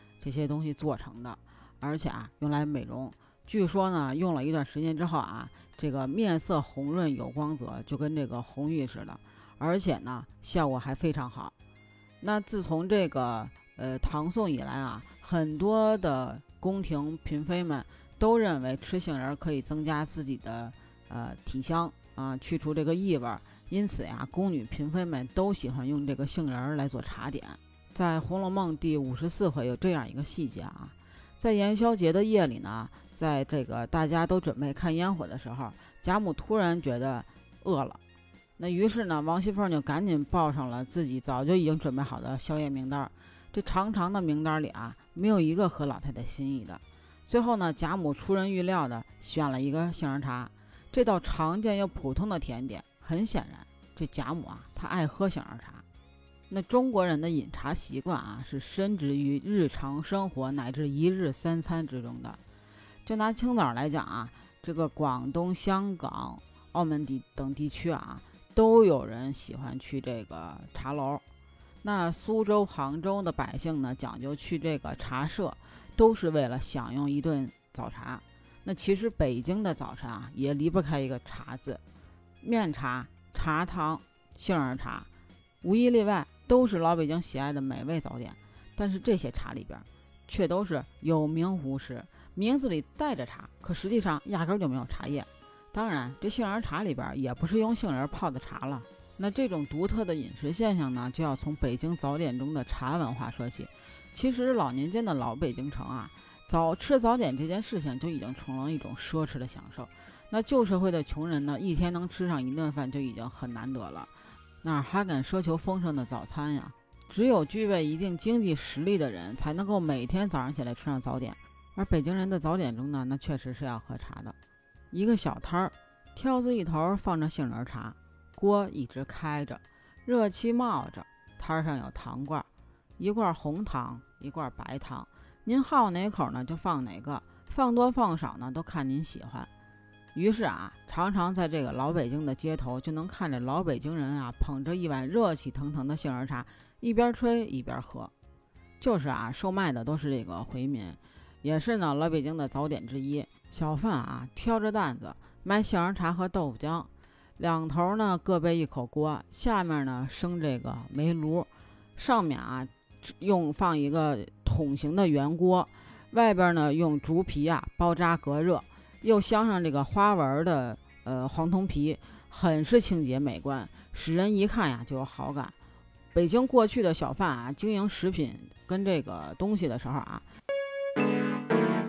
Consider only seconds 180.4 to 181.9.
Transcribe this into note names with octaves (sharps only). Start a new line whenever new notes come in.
C#5
D3 G#3 B3 E7
D#3 F#3 A3 A#3 E4 A4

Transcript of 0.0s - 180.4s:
这些东西做成的，而且啊，用来美容。据说呢，用了一段时间之后啊，这个面色红润有光泽，就跟这个红玉似的，而且呢，效果还非常好。那自从这个呃唐宋以来啊，很多的宫廷嫔妃们都认为吃杏仁可以增加自己的呃体香啊，去除这个异味，因此呀，宫女嫔妃们都喜欢用这个杏仁来做茶点。在《红楼梦》第五十四回有这样一个细节啊，在元宵节的夜里呢，在这个大家都准备看烟火的时候，贾母突然觉得饿了，那于是呢，王熙凤就赶紧报上了自己早就已经准备好的宵夜名单。这长长的名单里啊，没有一个合老太太心意的。最后呢，贾母出人预料的选了一个杏仁茶，这道常见又普通的甜点。很显然，这贾母啊，她爱喝杏仁茶。那中国人的饮茶习惯啊，是深植于日常生活乃至一日三餐之中的。就拿青岛来讲啊，这个广东、香港、澳门地等地区啊，都有人喜欢去这个茶楼。那苏州、杭州的百姓呢，讲究去这个茶社，都是为了享用一顿早茶。那其实北京的早晨啊，也离不开一个茶字：面茶、茶汤、杏仁茶，无一例外。都是老北京喜爱的美味早点，但是这些茶里边，却都是有名无实，名字里带着茶，可实际上压根就没有茶叶。当然，这杏仁茶里边也不是用杏仁泡的茶了。那这种独特的饮食现象呢，就要从北京早点中的茶文化说起。其实老年间的老北京城啊，早吃早点这件事情就已经成了一种奢侈的享受。那旧社会的穷人呢，一天能吃上一顿饭就已经很难得了。哪还敢奢求丰盛的早餐呀？只有具备一定经济实力的人才能够每天早上起来吃上早点。而北京人的早点中呢，那确实是要喝茶的。一个小摊儿，挑子一头放着杏仁茶，锅一直开着，热气冒着，摊上有糖罐，一罐红糖，一罐白糖，您好哪口呢就放哪个，放多放少呢都看您喜欢。于是啊，常常在这个老北京的街头，就能看着老北京人啊，捧着一碗热气腾腾的杏仁茶，一边吹一边喝。就是啊，售卖的都是这个回民，也是呢老北京的早点之一。小贩啊，挑着担子卖杏仁茶和豆腐浆，两头呢各备一口锅，下面呢生这个煤炉，上面啊用放一个桶形的圆锅，外边呢用竹皮啊包扎隔热。又镶上这个花纹的呃黄铜皮，很是清洁美观，使人一看呀就有好感。北京过去的小贩啊，经营食品跟这个东西的时候啊，